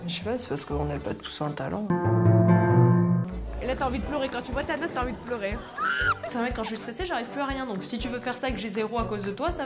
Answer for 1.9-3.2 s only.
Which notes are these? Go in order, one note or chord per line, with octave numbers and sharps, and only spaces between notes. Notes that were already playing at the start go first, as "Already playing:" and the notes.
Already playing: F3
A2
A2
F3
B2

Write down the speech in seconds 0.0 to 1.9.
Je sais pas, c'est parce qu'on n'a pas tous un talent.